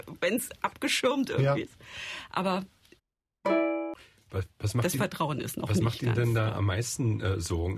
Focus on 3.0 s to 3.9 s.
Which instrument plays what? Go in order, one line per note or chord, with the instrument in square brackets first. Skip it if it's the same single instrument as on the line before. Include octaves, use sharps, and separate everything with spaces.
[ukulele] E4 G#4 B4 D5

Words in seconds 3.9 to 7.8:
Was, was macht Das Ihnen- Vertrauen ist noch Was nicht macht Ihnen denn da am meisten äh, Sorgen?